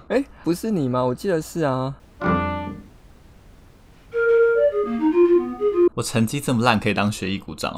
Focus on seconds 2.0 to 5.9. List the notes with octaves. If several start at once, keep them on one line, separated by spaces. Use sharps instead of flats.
F2 G3 D4 F4
A#4
A#4
A#4
D5
G#4
A#3
D#4
F4
F4
B3
G#4
F4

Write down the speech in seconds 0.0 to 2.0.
哎、欸，不是你吗？我记得是啊。